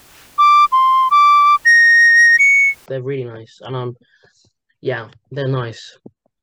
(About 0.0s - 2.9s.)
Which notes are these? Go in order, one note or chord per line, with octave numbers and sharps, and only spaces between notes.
D6
C6
D6
A#6
C#7